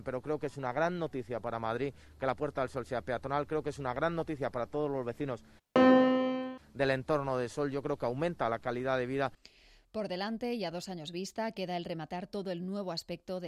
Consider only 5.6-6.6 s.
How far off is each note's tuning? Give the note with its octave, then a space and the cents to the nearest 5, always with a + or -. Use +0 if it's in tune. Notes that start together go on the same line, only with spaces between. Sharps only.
C4 -25